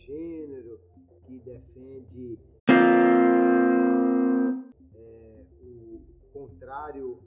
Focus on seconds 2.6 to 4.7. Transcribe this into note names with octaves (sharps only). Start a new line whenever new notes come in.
A#3 C4 F4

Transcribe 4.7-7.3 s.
é, o contrário